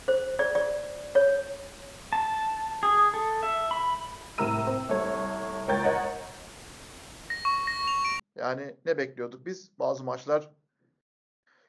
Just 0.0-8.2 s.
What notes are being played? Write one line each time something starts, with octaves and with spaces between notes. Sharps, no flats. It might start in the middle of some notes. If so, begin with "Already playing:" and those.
C5
D5
D5
C#5
A5
G#4
A4
E5
B5
A2 C3 A#4 A#5 E6 D#7
C4
C2 A3 C#5
C#2 A#4 C#5 G5 G6 A6
A#4 C#5 D#5 F#5 A#5
A#6
C#6
A#6
F7
D7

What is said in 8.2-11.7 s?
Yani ne bekliyorduk biz? Bazı maçlar